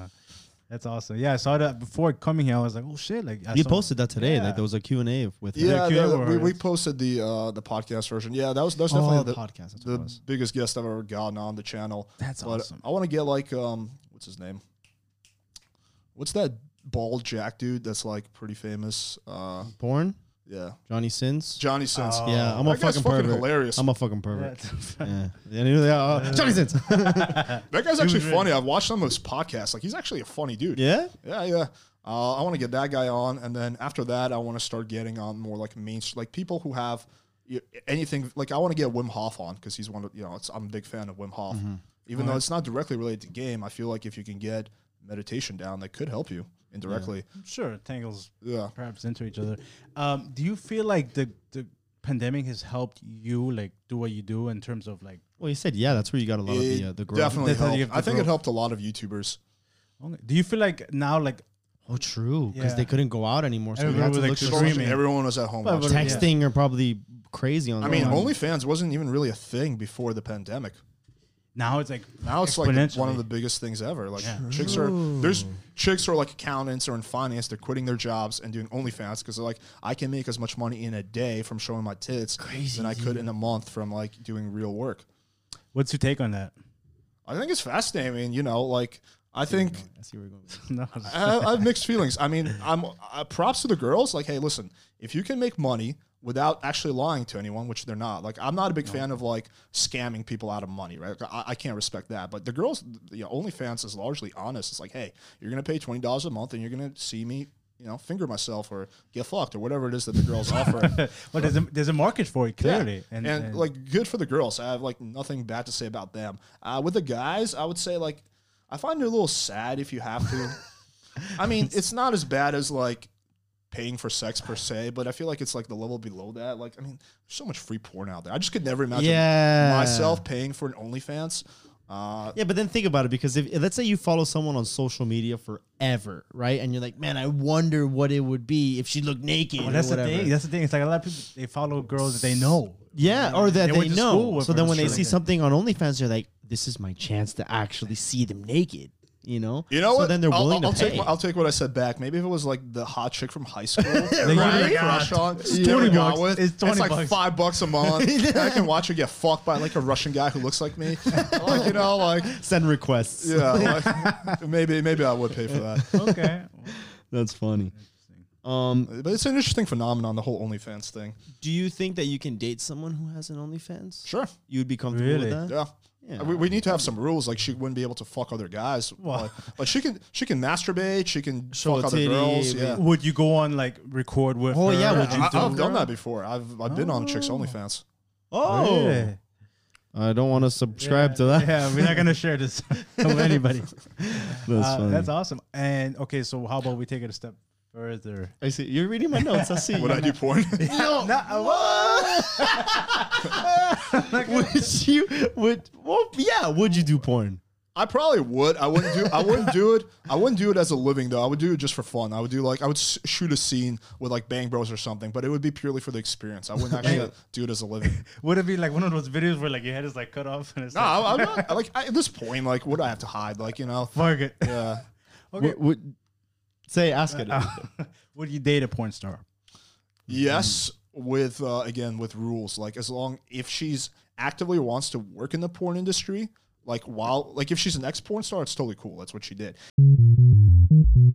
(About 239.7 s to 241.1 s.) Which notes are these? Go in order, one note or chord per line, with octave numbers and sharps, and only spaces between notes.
C#3
A#2
B2
G#2
F2
D#3
A1
B2